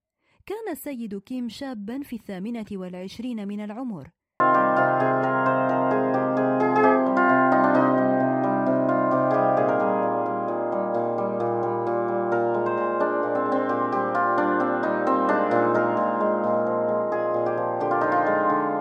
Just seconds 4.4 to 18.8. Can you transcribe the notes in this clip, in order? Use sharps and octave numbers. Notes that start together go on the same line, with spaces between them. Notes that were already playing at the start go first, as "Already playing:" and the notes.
Already playing: C3 D#3 C4 F4
G3 G4
C3 F4
C3 G#4
D#3 A#4
C3 C5
F3 A#4
G#3 G#4
C3 G4
C3 G#4
F3 G#4
G#4
C3 G4
G3
F4
C3
G3 D#4
D4
C3 D#4
G3
C3
G3
C3
G3 F4
C3 G4
G3 G4 G#4
A#2 G#4
A#4
G3 G#4
A#2
G3
A#2
G3
A#2
G3
A#2
G3
A#2
G3
A#2 A#4
G#3
C5
A#2
G#3 D4
A#2
C4
G#3
C4
A#2 G4
G3 G4
A#2 F4
G3 D4
A#2 C4
G3 D#4
A#2 C4
G#3 D4
A#2 D#4
G#3 A#4
A#2
G#3
A#2
F3
G#3
A#2 G#4
A#2
G4
F3
D3 G4
F4
F3 D#4
F4
G#3
D3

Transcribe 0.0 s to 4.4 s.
كان السيد كيم شابا في الثامنة والعشرين من العمر.